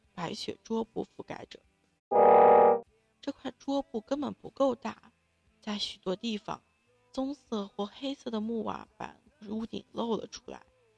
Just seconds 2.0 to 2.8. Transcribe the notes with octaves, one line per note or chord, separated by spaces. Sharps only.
B2 G3 A#3 G#4